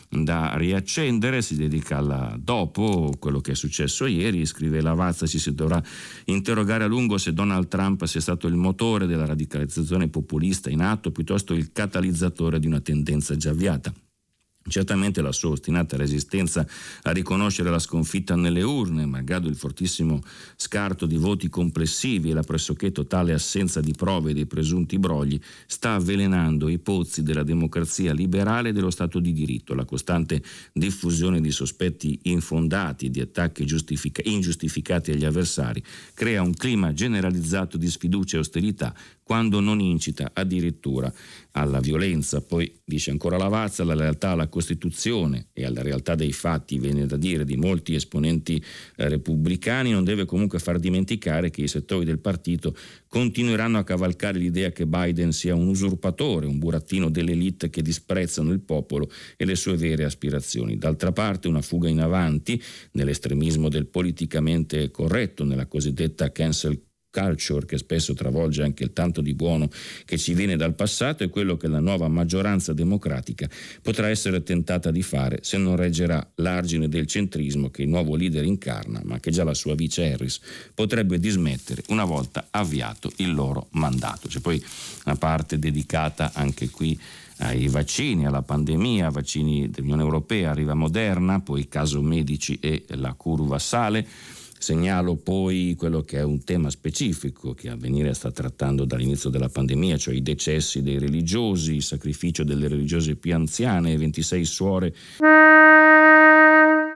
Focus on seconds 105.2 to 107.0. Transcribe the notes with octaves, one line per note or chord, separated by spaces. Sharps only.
D#4